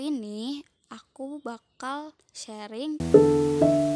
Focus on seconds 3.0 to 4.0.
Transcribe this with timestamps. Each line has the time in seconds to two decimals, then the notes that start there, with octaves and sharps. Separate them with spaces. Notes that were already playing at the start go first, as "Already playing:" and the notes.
Already playing: E2
3.14 D3 A4
3.61 D3 E5